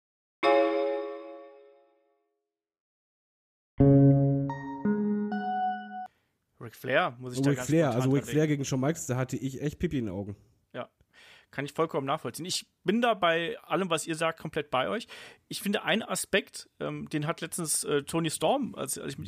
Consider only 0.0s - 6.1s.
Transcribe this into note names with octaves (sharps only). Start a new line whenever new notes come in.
E4 F4 G#4 C#5 F5 G#5
C#3
A#5
G#3
F#5